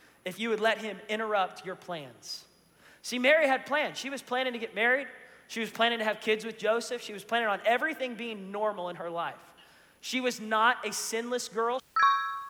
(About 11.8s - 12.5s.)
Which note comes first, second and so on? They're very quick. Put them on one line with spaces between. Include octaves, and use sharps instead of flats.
E6 G#6 C#6